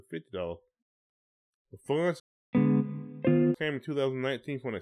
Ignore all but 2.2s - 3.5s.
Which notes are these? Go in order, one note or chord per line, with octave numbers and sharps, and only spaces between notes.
D3 G#3 B3
D#3 B3 F4 C5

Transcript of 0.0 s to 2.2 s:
fifty dollars. The funds